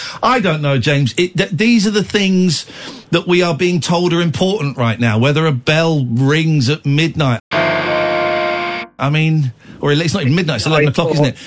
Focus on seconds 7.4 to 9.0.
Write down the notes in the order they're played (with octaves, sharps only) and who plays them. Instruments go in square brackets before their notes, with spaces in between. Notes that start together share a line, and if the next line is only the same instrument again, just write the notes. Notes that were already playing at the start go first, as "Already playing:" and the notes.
[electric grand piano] G1 D#3 F3 [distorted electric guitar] G#3 A#3 [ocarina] E5
[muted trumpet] F4 [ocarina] D#5